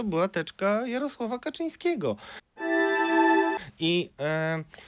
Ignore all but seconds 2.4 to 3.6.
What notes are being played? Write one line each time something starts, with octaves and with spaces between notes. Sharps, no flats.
E4 G4 A5